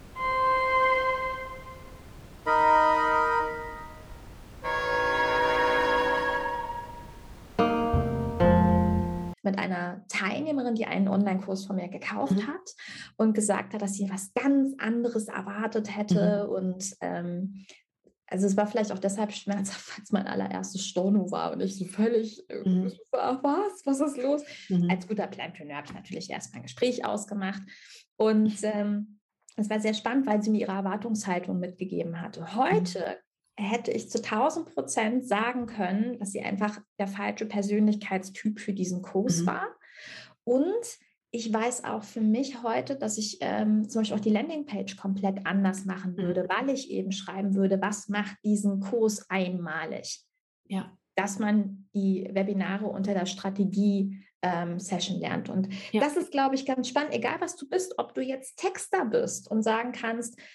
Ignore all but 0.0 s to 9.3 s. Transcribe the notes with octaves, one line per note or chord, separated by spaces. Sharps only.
C5 C6
D#4 A#4 D#5 B5
A1 D#3 B4 C#5 A#5
A#3 D#4
E2 C3 A3
E1 F2 F3 G#3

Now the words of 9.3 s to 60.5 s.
mit einer Teilnehmerin, die einen Online-Kurs von mir gekauft mhm. hat und gesagt hat, dass sie was ganz anderes erwartet hätte. Mhm. Und ähm, also es war vielleicht auch deshalb schmerzhaft, weil es mein allererstes Storno war und ich so völlig, äh, mhm. was, was ist los? Mhm. Als guter Planpreneur habe ich natürlich erstmal ein Gespräch ausgemacht und ähm, es war sehr spannend, weil sie mir ihre Erwartungshaltung mitgegeben hatte. Heute hätte ich zu 1000 Prozent sagen können, dass sie einfach der falsche Persönlichkeitstyp für diesen Kurs mhm. war. Und ich weiß auch für mich heute, dass ich ähm, zum Beispiel auch die Landingpage komplett anders machen würde, mhm. weil ich eben schreiben würde, was macht diesen Kurs einmalig? Ja. Dass man die Webinare unter der Strategie ähm, Session lernt. Und ja. das ist, glaube ich, ganz spannend, egal was du bist, ob du jetzt Texter bist und sagen kannst,